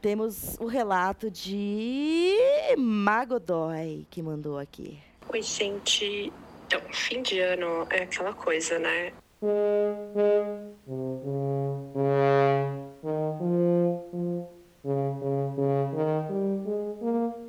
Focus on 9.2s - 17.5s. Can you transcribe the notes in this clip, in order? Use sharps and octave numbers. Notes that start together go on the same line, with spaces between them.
G#3
G#3
C3
C#3
C#3
D#3
F3
F3
C#3
C#3
C#3
D#3
G3
G#3
A#3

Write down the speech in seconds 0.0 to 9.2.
temos o relato de Magodoy que mandou aqui. Oi, gente. Então, fim de ano é aquela coisa, né?